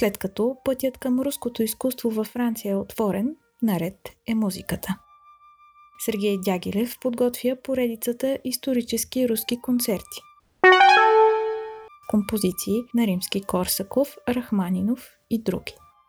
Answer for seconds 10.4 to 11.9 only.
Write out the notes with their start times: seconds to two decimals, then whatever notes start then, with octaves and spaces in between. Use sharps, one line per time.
10.64 F#4
10.72 F#5
10.80 G5
10.88 G#5
10.97 A4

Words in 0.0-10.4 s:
След като пътят към руското изкуство във Франция е отворен, наред е музиката– Сергей Дягилев подготвя поредицата исторически руски концерти,